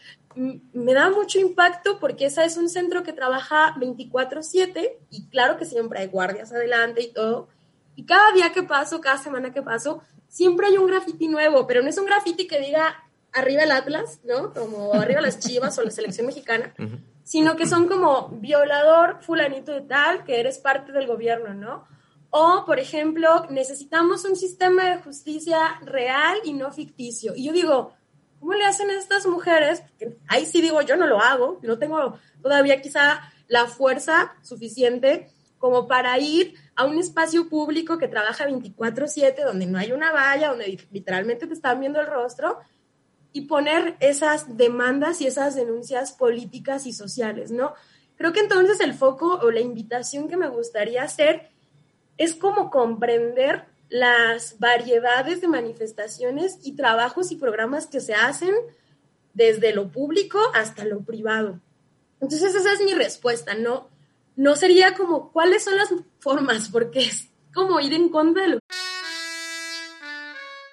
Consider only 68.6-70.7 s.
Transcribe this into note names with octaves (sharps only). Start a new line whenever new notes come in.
F#4
E4
D4
C#5